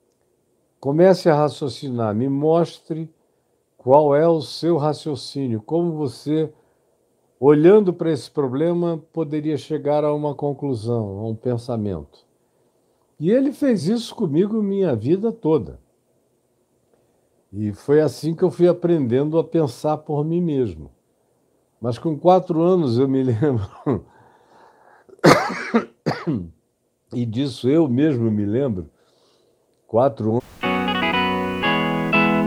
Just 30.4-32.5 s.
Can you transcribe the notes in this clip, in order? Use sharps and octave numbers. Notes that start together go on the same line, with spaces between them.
F#2 F#3 B3 C#4 F#4
G#4
F#4
E4 G#4
F#2 F#3 B3 F#4 B4
E2 E3 G#3 B3 G#4 C#5
E2 E3 G#3 B3 B4 E5